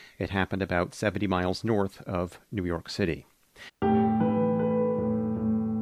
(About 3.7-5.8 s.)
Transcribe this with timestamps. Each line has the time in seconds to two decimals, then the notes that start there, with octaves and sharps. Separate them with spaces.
3.82 A2 G4
4.20 E3 B4
4.59 A3 B4
4.98 A2
5.36 A2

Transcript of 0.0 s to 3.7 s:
It happened about 70 miles north of New York City.